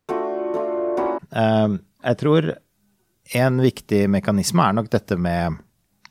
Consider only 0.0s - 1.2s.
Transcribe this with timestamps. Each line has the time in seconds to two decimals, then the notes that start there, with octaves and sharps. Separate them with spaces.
0.09 A3 D4 F4 F#4
0.54 A3 D4 F4
0.97 A#3 C#4 E4 F#4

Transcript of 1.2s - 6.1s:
Jeg tror en viktig mekanisme er nok dette med